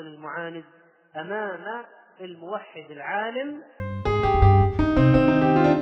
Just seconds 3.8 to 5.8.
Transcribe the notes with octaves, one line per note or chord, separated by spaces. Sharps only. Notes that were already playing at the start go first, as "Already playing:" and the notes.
Already playing: G2 C5
G#2 G#4
G2 G4
F2
G2 G4
F2
G2 D#4
C3 C4
D#3 C4
D#4
G4
F4
D4